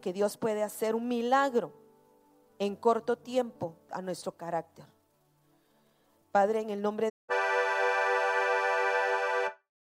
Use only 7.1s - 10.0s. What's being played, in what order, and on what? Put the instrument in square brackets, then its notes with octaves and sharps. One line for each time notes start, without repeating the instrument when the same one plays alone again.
[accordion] G4 B4 D5 E5 G5 A5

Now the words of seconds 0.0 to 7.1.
que Dios puede hacer un milagro en corto tiempo a nuestro carácter. Padre, en el nombre